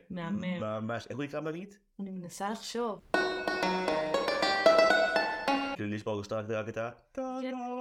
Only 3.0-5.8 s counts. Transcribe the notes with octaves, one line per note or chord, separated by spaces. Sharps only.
F#4
F#4
F#3
D#3
C#5
D5
G4
E5
E5
F#5
A5
C#4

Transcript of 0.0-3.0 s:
מהמם. ממש, איך הוא נקרא באנגלית? אני מנסה לחשוב.